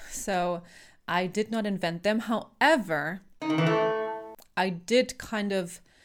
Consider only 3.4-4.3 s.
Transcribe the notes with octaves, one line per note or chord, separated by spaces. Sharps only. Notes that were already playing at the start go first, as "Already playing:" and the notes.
D#4
D#3
E3
A3